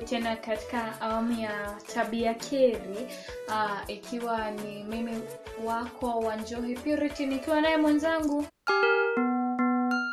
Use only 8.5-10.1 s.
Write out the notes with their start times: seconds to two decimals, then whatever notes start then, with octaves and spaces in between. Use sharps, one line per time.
8.67 G4 G#5 F6
8.83 A#4
9.17 B3
9.59 B3
9.91 F6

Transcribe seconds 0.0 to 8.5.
tena katika awamu ya tabia keri, uh, ikiwa ni mimi wako Wanjohi Purity nikiwa naye mwenzangu.